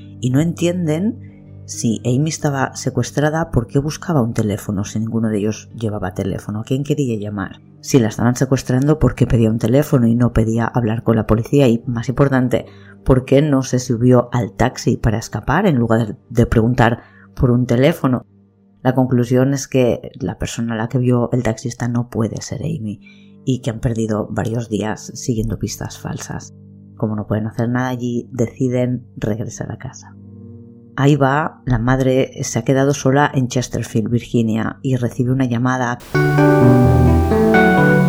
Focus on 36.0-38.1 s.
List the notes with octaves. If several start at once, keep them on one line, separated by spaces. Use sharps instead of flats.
D3 F#4 F#5
D4 G4 G5
B2
E2
E4
A3
F#3 F#4 F#5
D3 B4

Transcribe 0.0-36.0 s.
y no entienden si Amy estaba secuestrada, ¿por qué buscaba un teléfono si ninguno de ellos llevaba teléfono? ¿A quién quería llamar? Si la estaban secuestrando, ¿por qué pedía un teléfono y no pedía hablar con la policía? Y más importante, ¿por qué no se subió al taxi para escapar en lugar de preguntar por un teléfono? La conclusión es que la persona a la que vio el taxista no puede ser Amy y que han perdido varios días siguiendo pistas falsas. Como no pueden hacer nada allí, deciden regresar a casa. Ahí va, la madre se ha quedado sola en Chesterfield, Virginia, y recibe una llamada